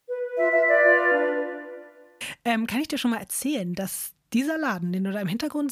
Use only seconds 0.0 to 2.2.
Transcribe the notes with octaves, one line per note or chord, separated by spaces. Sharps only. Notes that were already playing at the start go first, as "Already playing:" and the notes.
B4
B4
F4 E5
F4 E5
B4 D5
F4
B4
D4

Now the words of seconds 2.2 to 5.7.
ähm, kann ich dir schon mal erzählen, dass dieser Laden, den du da im Hintergrund